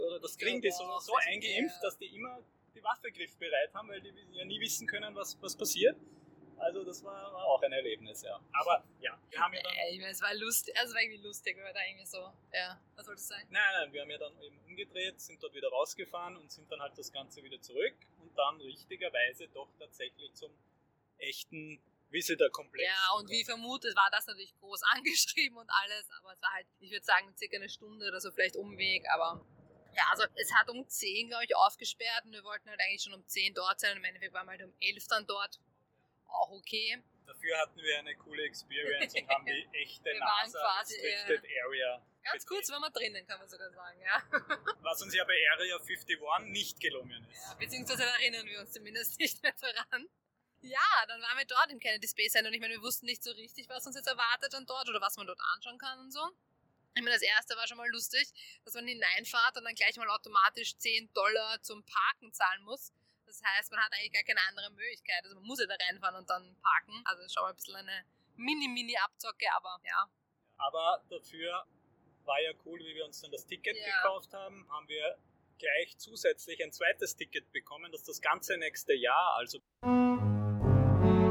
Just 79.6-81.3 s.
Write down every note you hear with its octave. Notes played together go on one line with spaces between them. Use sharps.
B3
G#2
G1 C3
F#3 A3